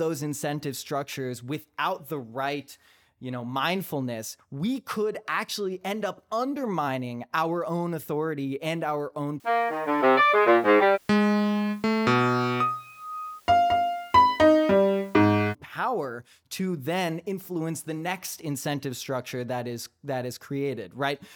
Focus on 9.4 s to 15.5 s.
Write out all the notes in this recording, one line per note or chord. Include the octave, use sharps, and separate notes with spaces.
A#3
D#3
D3
C3
D5
G#3
A#2
G#2
G3
G#3
A3
B2
D#6
F5
F5
B5
D#4
G3
G#2